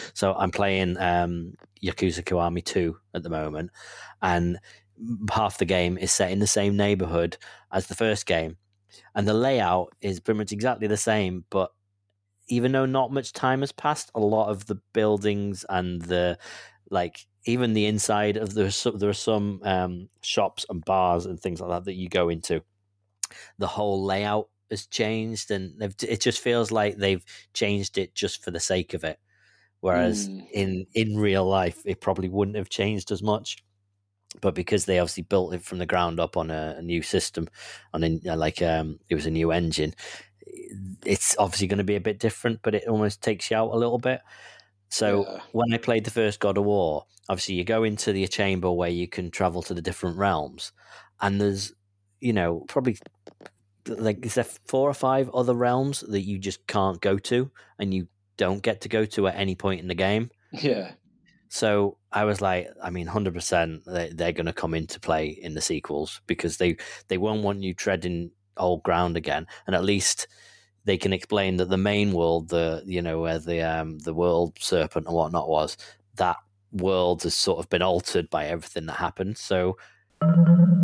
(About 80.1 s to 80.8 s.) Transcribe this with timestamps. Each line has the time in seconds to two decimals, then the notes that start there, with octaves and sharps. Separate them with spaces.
80.22 E3
80.29 F3
80.34 E3
80.47 F3
80.59 G3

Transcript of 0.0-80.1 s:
So I'm playing um, Yakuza Kiwami 2 at the moment, and half the game is set in the same neighborhood as the first game. And the layout is pretty much exactly the same, but even though not much time has passed, a lot of the buildings and the like even the inside of the there are some um, shops and bars and things like that that you go into. The whole layout has changed, and they've, it just feels like they've changed it just for the sake of it. Whereas Mm. in in real life, it probably wouldn't have changed as much. But because they obviously built it from the ground up on a, a new system, on a, like um, it was a new engine, it's obviously going to be a bit different. But it almost takes you out a little bit. So Yeah. when I played the first God of War, obviously you go into the chamber where you can travel to the different realms, and there's, you know, probably like is there four or five other realms that you just can't go to, and you don't get to go to at any point in the game. Yeah. So I was like, I mean, hundred percent, they, they're going to come into play in the sequels because they they won't want you treading old ground again, and at least they can explain that the main world, the you know where the um the world serpent and whatnot was, that world has sort of been altered by everything that happened. So